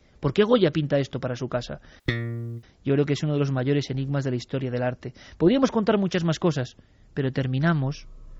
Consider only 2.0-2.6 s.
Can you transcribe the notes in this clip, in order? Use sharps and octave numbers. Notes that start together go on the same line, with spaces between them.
A#2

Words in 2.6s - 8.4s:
Yo creo que es uno de los mayores enigmas de la historia del arte. Podríamos contar muchas más cosas, pero terminamos